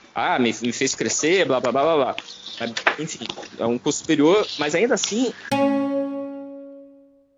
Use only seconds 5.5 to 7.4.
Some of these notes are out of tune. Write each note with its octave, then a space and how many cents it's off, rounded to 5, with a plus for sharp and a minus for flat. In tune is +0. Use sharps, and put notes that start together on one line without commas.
C#4 +5